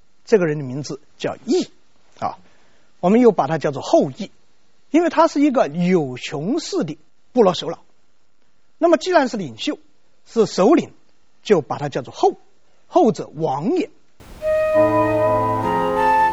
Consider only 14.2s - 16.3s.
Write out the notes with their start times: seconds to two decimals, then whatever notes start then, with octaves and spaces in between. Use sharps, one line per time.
14.42 D#5
14.75 A2 D#4 B5
15.27 C4
15.62 F3 G#4 A#5
15.96 A5